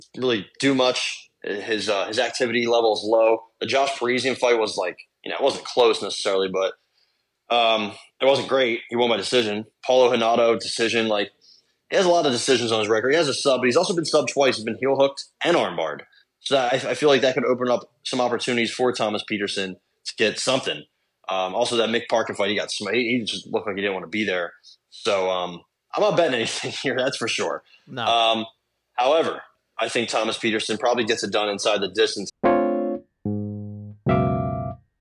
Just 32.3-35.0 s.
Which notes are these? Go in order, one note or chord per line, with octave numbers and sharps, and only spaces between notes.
A3 C4 D4 F4 C#5
G#2
C#2 F#2 B2 E5 F5 D6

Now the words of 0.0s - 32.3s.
really do much. His uh, his activity level is low. The Josh Parisian fight was like, you know, it wasn't close necessarily, but um, it wasn't great. He won by decision. Paulo Hinato decision. Like he has a lot of decisions on his record. He has a sub, but he's also been sub twice. He's been heel hooked and armbarred. So I, I feel like that could open up some opportunities for Thomas Petersen to get something. Um, also, that Mick Parkin fight, he got he, he just looked like he didn't want to be there. So um, I'm not betting anything here. That's for sure. No, Um, however, I think Thomas Petersen probably gets it done inside the distance.